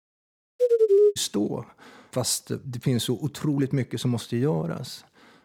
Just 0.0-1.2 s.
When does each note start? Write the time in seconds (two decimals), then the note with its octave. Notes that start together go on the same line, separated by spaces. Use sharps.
0.60 B4
0.70 A#4
0.79 A4
0.89 G4
0.98 G#4